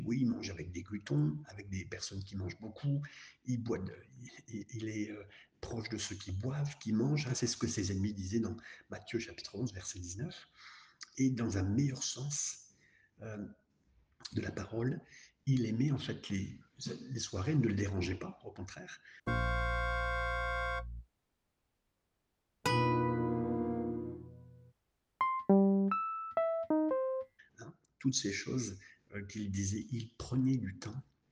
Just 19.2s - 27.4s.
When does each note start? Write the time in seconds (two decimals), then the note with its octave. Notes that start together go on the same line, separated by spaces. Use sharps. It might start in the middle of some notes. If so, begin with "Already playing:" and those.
19.27 A#1 C5 F5 C#6
22.66 F2 B2 A#3 D4 D#4 F4 B4
25.21 C6
25.49 G3
25.91 E6
26.37 E5
26.70 D#4
26.91 C5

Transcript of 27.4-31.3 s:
Hein. toutes ces choses euh, qu'il disait, il prenait du temps